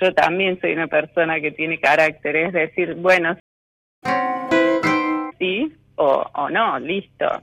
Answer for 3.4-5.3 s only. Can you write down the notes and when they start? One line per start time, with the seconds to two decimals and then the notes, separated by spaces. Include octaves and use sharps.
4.05 C4 C#4 F#5
4.51 E4 B4 C5
4.83 B3 D#4 C5 G5 E6 C7